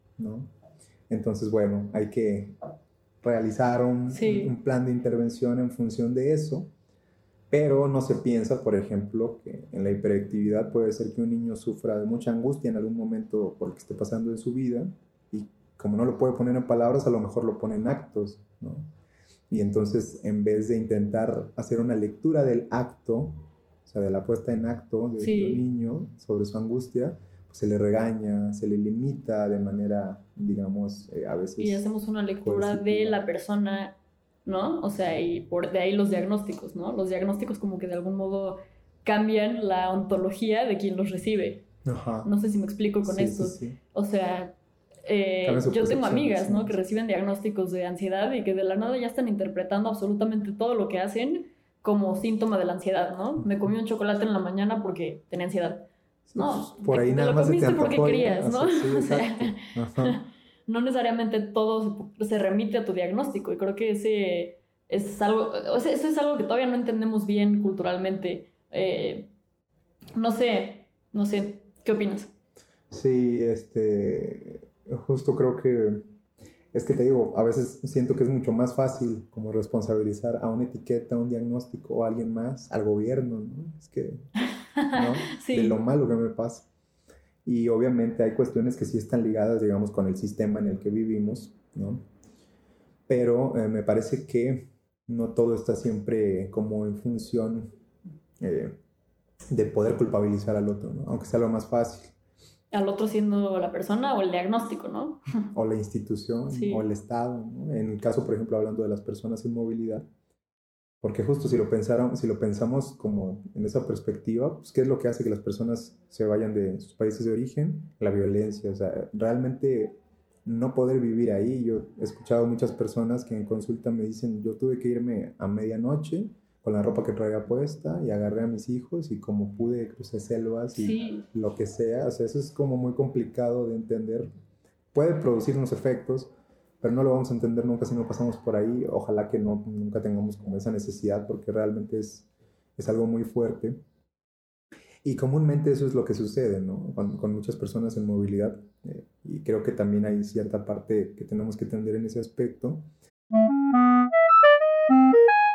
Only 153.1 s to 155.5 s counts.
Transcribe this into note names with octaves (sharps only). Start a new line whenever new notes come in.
A3
C#4
B3
E5
E6
D5
D#5
C4
A#4
G#5